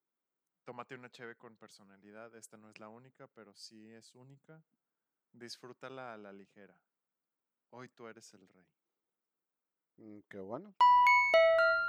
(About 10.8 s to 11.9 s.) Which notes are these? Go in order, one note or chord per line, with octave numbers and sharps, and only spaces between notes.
B5
C#7
E5
F6